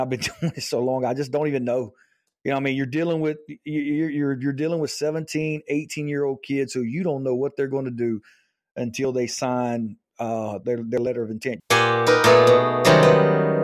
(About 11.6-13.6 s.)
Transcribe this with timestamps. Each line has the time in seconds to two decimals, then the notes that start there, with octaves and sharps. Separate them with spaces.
11.70 A#2 G4 F#5 G#5 C6
12.07 D#4 A#4 B4
12.24 A#2 A3 B3 G#4 A4
12.47 B2
12.85 C3 D#3 F#3 G3 C4 C#4
13.03 B3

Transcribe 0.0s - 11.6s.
I've been doing this so long, I just don't even know. You know, I mean, you're dealing with you're you're, you're dealing with 17, 18 year old kids who you don't know what they're going to do until they sign uh, their their letter of intent.